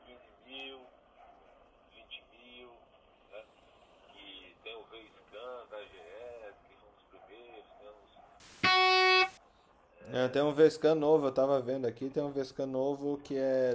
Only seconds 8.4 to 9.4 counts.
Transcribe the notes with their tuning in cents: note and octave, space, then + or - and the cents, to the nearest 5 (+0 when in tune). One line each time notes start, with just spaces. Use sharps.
F#4 +10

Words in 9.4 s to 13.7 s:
É, tem um Vescan novo, eu tava vendo aqui, tem um Vescan novo que é